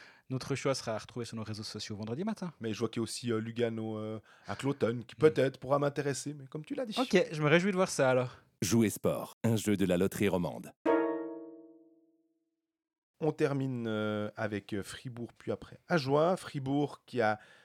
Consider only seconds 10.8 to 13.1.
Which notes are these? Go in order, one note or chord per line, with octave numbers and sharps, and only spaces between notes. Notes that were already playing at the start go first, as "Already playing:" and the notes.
D#4 E4 A4 A#4 C#5 D#5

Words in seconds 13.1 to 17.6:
On termine avec Fribourg, puis après Ajoie. Fribourg qui a,